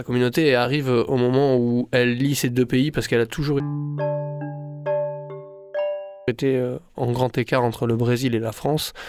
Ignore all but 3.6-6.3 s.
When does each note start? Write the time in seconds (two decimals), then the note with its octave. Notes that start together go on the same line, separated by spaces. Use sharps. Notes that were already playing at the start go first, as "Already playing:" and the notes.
Already playing: D3 D4
3.98 G4 D5 A5
4.41 D4
4.86 G4 D5 A5
5.30 G4
5.74 D5 G5 B5